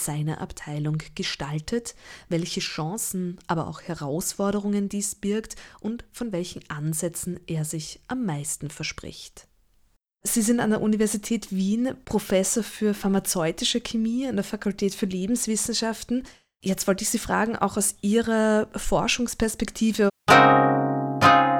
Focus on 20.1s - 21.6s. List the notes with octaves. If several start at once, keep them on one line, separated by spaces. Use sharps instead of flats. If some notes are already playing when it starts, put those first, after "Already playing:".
C#3 G#3 C4 D#4 F#4 A#4
C#3 G#3 C4 D#4 F4 G#4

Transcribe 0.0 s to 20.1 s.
seiner Abteilung gestaltet, welche Chancen, aber auch Herausforderungen dies birgt und von welchen Ansätzen er sich am meisten verspricht. Sie sind an der Universität Wien Professor für pharmazeutische Chemie an der Fakultät für Lebenswissenschaften. Jetzt wollte ich Sie fragen, auch aus Ihrer Forschungsperspektive